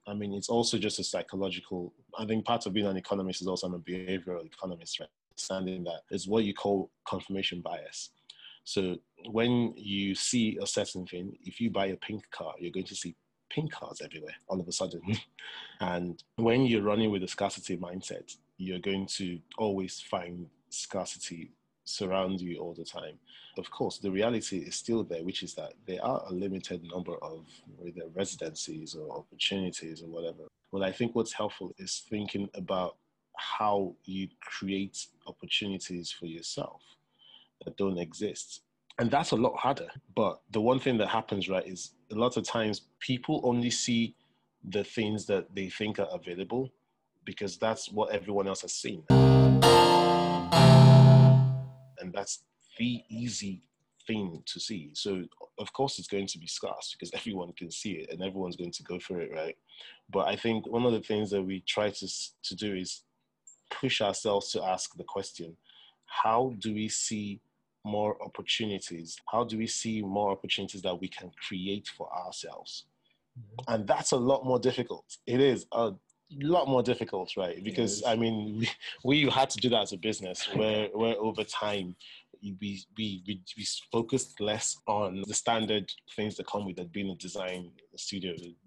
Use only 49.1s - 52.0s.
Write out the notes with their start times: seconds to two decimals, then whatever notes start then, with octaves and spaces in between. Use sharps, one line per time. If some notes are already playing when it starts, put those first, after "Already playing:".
Already playing: C2 C3 D#3
49.62 F2 D3 F3 A#4
50.52 D2 C3 E3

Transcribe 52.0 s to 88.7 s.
And that's the easy thing to see. So of course it's going to be scarce because everyone can see it and everyone's going to go for it, right? But I think one of the things that we try to to do is push ourselves to ask the question: How do we see more opportunities? How do we see more opportunities that we can create for ourselves? Mm-hmm. And that's a lot more difficult. It is a lot more difficult, right? Because I mean, we, we had to do that as a business, where where over time we, we, we, we focused less on the standard things that come with it being a design studio,